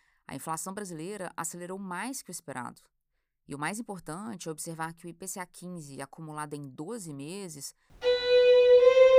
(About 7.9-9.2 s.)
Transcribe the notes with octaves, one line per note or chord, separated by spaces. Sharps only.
B4
C5